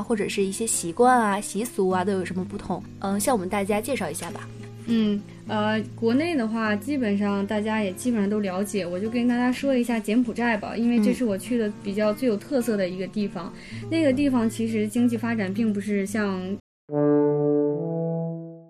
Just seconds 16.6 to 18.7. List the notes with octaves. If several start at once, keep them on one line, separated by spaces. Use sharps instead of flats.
D3
D3
E3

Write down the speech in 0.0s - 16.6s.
或者是一些习惯啊、习俗啊，都有什么不同？嗯，向我们大家介绍一下吧。嗯，呃，国内的话，基本上大家也基本上都了解，我就跟大家说一下柬埔寨吧，因为这是我去的比较最有特色的一个地方。那个地方其实经济发展并不是像，